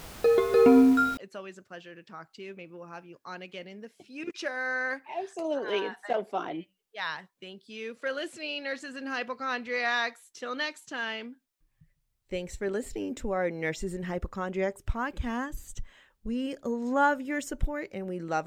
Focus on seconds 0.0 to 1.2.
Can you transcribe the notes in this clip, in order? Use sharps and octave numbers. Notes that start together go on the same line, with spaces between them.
A#4
G4
A#4
C4
F6